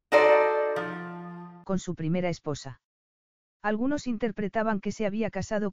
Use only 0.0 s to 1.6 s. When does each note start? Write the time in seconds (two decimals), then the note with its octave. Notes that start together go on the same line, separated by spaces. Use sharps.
0.12 D#4 F#4 A4 C5 D5
0.76 F3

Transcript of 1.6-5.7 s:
con su primera esposa. Algunos interpretaban que se había casado